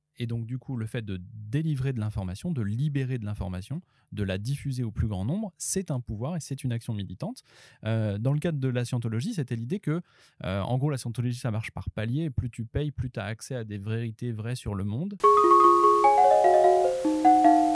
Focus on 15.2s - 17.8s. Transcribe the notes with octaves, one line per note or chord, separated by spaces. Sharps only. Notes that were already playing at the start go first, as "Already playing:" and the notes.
G#4 C#6
D#6
F4
C#6
D#6
F4 C#6
G#4 C#6
C#5 G#5
F#5
C#5
D#5
F#4 F5
D#5
F#4 F5
C5
D#4
D#4 F#5
D#4 F5